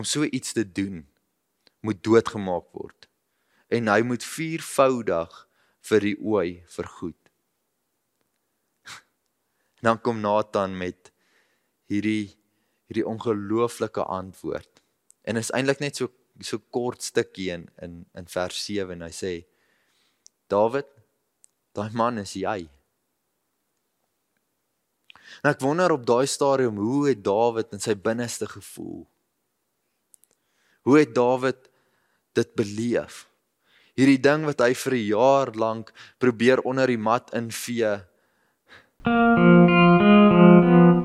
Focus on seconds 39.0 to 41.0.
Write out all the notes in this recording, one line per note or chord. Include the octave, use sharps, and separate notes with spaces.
A#3
F3
F4
G#3
F3
B3